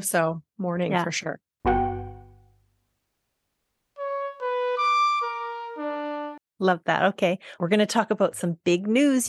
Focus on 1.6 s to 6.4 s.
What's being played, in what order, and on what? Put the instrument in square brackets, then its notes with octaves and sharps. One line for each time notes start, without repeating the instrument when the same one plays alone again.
[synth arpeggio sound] G1 B3 F#4 F#5 G5
[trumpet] C#5
B4
D6
A#4
D4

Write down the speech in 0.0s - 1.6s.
So morning yeah. for sure.